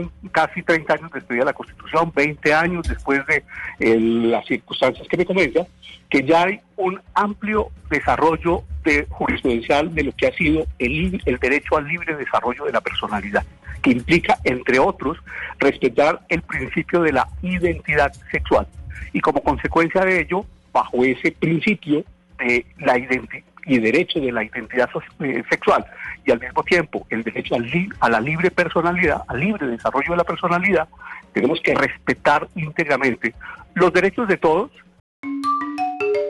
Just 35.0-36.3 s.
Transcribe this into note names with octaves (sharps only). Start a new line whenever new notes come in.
C#4
D6
D4
F#5
G#4
D5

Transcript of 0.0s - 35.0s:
casi 30 años de la Constitución, 20 años después de las circunstancias que me comenta, que ya hay un amplio desarrollo de jurisprudencial de lo que ha sido el, el derecho al libre desarrollo de la personalidad, que implica, entre otros, respetar el principio de la identidad sexual. Y como consecuencia de ello, bajo ese principio de la identidad y derecho de la identidad eh, sexual y al mismo tiempo el derecho al a la libre personalidad, al libre desarrollo de la personalidad, tenemos que respetar íntegramente los derechos de todos,